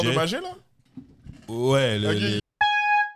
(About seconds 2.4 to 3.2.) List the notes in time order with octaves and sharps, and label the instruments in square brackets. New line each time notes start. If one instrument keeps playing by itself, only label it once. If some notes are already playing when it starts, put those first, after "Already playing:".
[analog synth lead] G#5